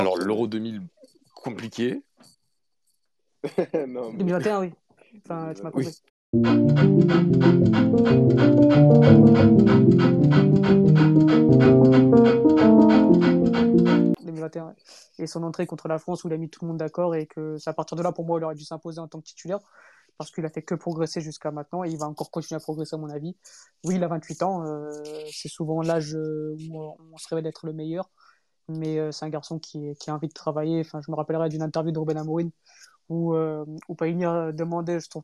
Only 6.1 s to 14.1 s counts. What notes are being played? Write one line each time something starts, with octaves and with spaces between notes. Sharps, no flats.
A#2
D4
D3
G3
F3
F3
C3
F3
A2
C4
A#3
C3
A#2
D4
D4
D3
A#3
A2
A#3
A2
G3
C3
F3
C4
D3
G3
G3
G3
D#3
D#4
D#4
A#3
C3
C3
C4
C4
A#3
A#3
D#4
A3
D#4
C4
F3
C4
A#3
A#3
F3
D4